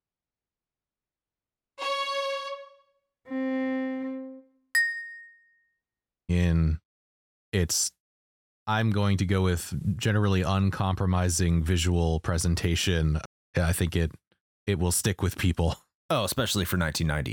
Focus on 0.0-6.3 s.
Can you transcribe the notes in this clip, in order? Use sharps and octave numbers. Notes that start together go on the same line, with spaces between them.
C#5
C4
A#6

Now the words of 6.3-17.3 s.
in its, I'm going to go with generally uncompromising visual presentation. I think it it will stick with people. Oh, especially for 1990.